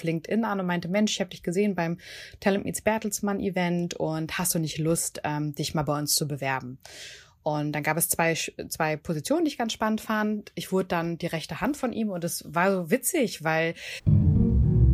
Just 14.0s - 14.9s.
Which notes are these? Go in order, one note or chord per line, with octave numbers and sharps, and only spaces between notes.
G#2 D3 D#3 G#3
F2 A2 D3
E1 A2 F#3 A#3
C#2
A#1 A#2 D#3 F#3
C2 E3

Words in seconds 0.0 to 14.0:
LinkedIn an und meinte, Mensch, ich habe dich gesehen beim Talent Meets Bertelsmann Event und hast du nicht Lust, ähm, dich mal bei uns zu bewerben? Und dann gab es zwei, zwei Positionen, die ich ganz spannend fand. Ich wurde dann die rechte Hand von ihm und es war so witzig, weil